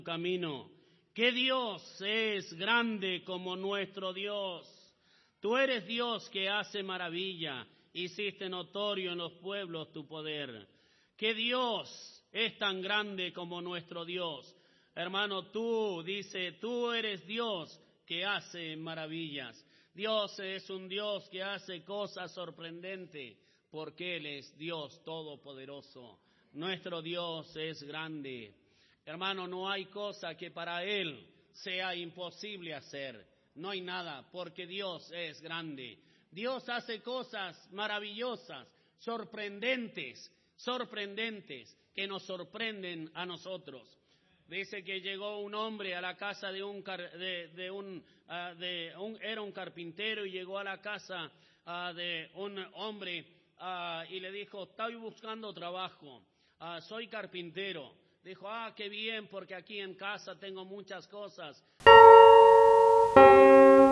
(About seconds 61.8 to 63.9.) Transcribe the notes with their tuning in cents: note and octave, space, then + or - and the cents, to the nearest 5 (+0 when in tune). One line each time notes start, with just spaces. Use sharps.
A4 +45 C#5 +0 A#5 +5
C#4 -45 G4 +0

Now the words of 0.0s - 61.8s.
camino. Que Dios es grande como nuestro Dios. Tú eres Dios que hace maravilla. Hiciste notorio en los pueblos tu poder. Que Dios es tan grande como nuestro Dios. Hermano, tú, dice, tú eres Dios que hace maravillas. Dios es un Dios que hace cosas sorprendentes porque Él es Dios todopoderoso. Nuestro Dios es grande. Hermano, no hay cosa que para Él sea imposible hacer. No hay nada porque Dios es grande. Dios hace cosas maravillosas, sorprendentes, sorprendentes, que nos sorprenden a nosotros. Dice que llegó un hombre a la casa de un, ah, de un, era un carpintero y llegó a la casa ah, de un hombre ah, y le dijo, estoy buscando trabajo, soy carpintero. Dijo, ah, qué bien, porque aquí en casa tengo muchas cosas